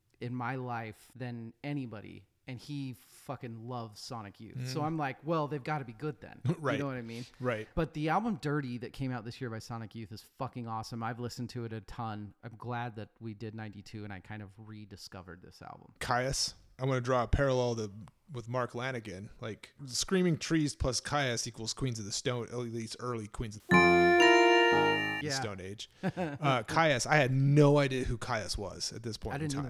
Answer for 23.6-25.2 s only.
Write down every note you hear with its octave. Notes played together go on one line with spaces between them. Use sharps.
F2 F4 G#5 C6 A6 D7
E4 A#4 A#6 F7
G#1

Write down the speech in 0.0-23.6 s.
in my life than anybody. And he fucking loves Sonic Youth. So mm. I'm like, well, they've got to be good then. Right. You know what I mean? Right. But the album Dirty that came out this year by Sonic Youth is fucking awesome. I've listened to it a ton. I'm glad that we did 92 and I kind of rediscovered this album. Kyuss. I'm going to draw a parallel to with Mark Lanegan. Like Screaming Trees plus Kyuss equals Queens of the Stone, at least early Queens of